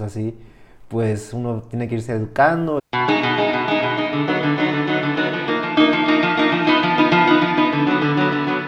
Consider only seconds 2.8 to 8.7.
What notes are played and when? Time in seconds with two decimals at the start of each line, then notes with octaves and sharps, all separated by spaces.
2.93 B2
3.08 G#3 D#4
3.23 B2
3.38 G#3 D#4
3.53 B2
3.68 G#3 D#4
3.83 B2
3.97 G#3 D#4
4.13 D3
4.28 F#3 B3 D#4
4.43 D3
4.58 F#3 B3 D#4
4.73 D3
4.87 F#3 B3 D#4
5.03 D3
5.17 F#3 B3 D#4
5.33 F3
5.48 A#3 D#4
5.63 F3
5.77 A#3 D#4
5.93 F3
6.08 A#3 D#4
6.23 F3
6.37 A#3 D#4
6.52 F3
6.67 B3 D#4
6.83 F3
6.98 B3 D#4
7.12 F3
7.27 B3 D#4
7.42 F3
7.57 B3 D#4
7.73 D3
7.87 F#3 B3
8.02 D3
8.17 F#3 B3
8.32 D3
8.47 F#3 B3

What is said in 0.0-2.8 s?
así, pues uno tiene que irse educando